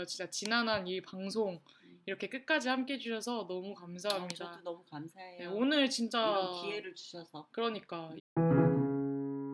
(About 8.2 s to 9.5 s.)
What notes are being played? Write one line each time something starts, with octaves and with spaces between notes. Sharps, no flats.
E3
C#3
E3
C#3
C#3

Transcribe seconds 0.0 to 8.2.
진짜 지난한 이 방송 이렇게 끝까지 함께 해주셔서 너무 아, 감사합니다. 저도 너무 감사해요. 네, 오늘 진짜 기회를 주셔서 그러니까 음.